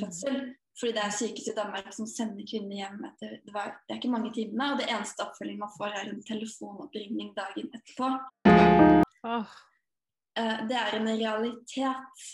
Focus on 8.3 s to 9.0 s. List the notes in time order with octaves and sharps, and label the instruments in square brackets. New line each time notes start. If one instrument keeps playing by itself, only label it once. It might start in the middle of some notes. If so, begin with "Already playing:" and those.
[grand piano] D2 [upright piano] F3 G#3
[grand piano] D#4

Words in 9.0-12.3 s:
Åh, Eh, det er en realitet.